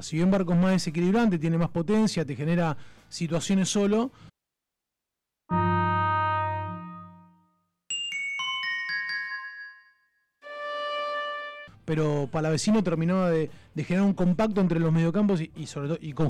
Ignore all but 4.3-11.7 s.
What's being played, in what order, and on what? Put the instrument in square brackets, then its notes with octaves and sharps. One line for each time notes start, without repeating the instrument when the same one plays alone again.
[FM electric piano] G2 F3 [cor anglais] D#4
[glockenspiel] F7
C#7
C6
A#6
G#6
G#6
[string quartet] D5